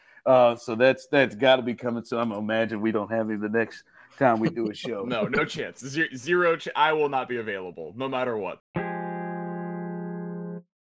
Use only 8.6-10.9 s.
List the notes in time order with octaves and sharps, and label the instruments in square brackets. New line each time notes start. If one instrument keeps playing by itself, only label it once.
[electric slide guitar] F3 G#3 G4 G#4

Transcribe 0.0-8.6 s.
Uh, so that's that's got to be coming. So I'm gonna imagine we don't have him the next time we do a show. no, no chance. Zero. zero ch- I will not be available, no matter what.